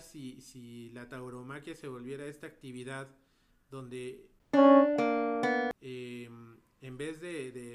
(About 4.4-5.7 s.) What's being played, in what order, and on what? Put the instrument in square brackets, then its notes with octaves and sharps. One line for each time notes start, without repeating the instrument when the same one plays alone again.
[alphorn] C#4 [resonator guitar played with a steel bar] D4
[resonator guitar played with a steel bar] A#3
B3